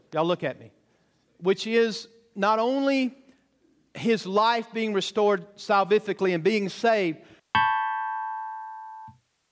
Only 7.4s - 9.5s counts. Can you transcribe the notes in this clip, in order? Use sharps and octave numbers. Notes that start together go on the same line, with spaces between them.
A5 B5 C#6 G6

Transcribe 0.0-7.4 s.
Y'all look at me. Which is not only his life being restored salvifically and being saved,